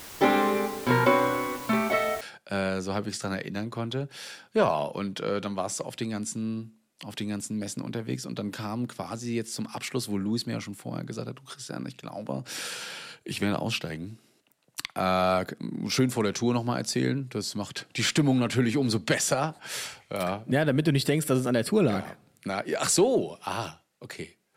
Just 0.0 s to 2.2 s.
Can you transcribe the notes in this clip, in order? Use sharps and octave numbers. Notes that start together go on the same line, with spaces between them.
G3 G#3 C4 D4 G4 A4
B2 F3 A#4
C4 D4 F#4 B4 C#5
A3 G4
A4 D#5 E5 F#5